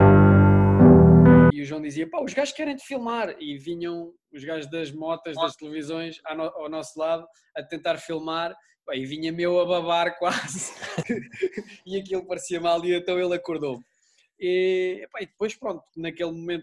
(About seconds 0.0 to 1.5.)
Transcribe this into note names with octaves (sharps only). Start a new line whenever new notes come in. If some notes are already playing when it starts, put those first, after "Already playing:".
Already playing: G1 G2 G3
D4
E2 B2 G3
B3